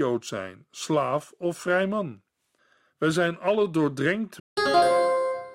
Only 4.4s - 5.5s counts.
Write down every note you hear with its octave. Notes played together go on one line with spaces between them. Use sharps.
G#4
C#4
F4
C5